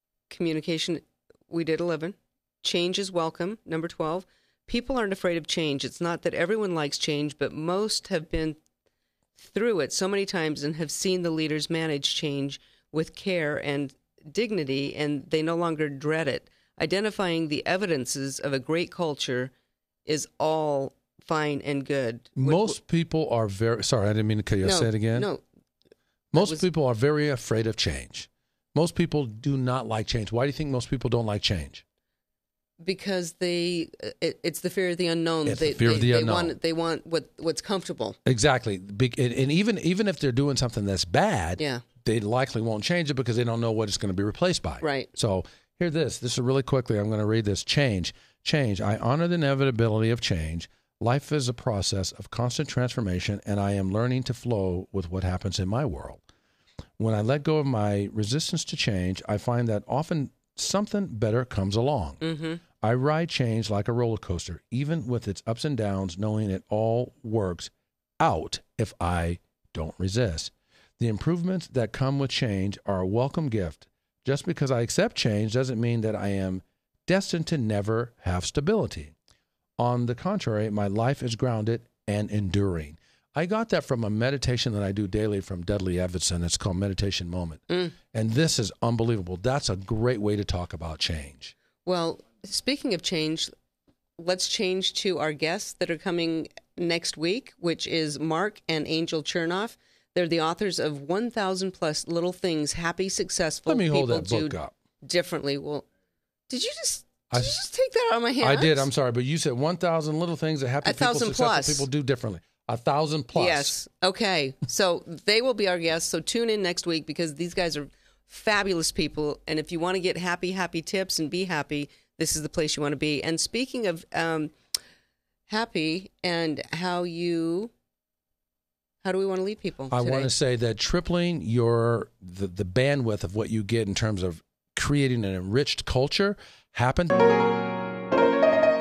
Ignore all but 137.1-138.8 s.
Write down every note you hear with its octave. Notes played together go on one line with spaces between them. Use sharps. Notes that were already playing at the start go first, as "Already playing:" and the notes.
Already playing: A#2 F#3 C4 C#5
A#4
G#4
A#4
F3 A#3 C#4 C5
A#4
C5
C#5
D#5
D#5
D#5